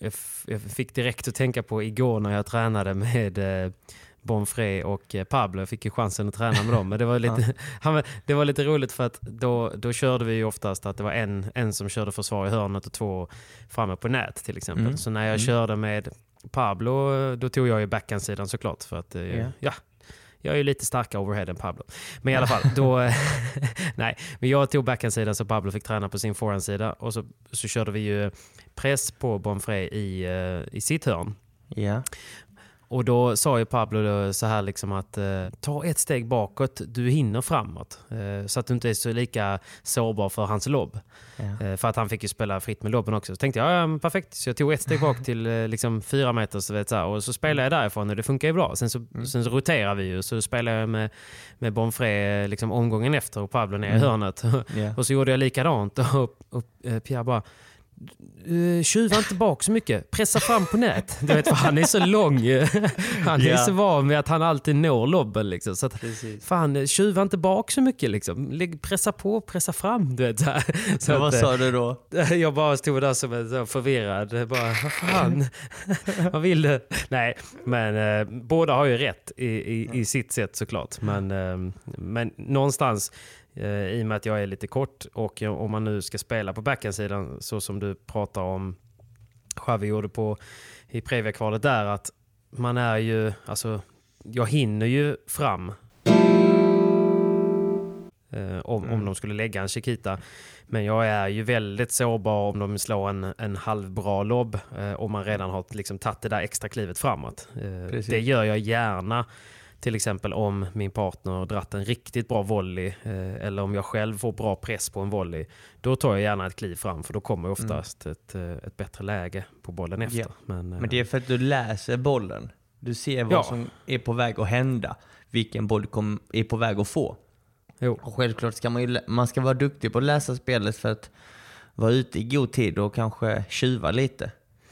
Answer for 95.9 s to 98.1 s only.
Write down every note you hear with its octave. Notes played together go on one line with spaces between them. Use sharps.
F3 G3 A3 E4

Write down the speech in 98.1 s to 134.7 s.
eh, om, mm. om de skulle lägga en Chiquita. Men jag är ju väldigt sårbar om de slår en, en halvbra lobb eh, om man redan har liksom, tagit det där extra klivet framåt. Eh, det gör jag gärna till exempel om min partner dratt en riktigt bra volley eh, eller om jag själv får bra press på en volley. Då tar jag gärna ett kliv fram för då kommer oftast mm. ett, eh, ett bättre läge på bollen efter. Ja. Men, Men det är eh, för att du läser bollen. Du ser vad ja. som är på väg att hända. Vilken boll kom, är på väg att få. Jo. Och självklart ska man, ju, man ska vara duktig på att läsa spelet för att vara ute i god tid och kanske tjuva lite.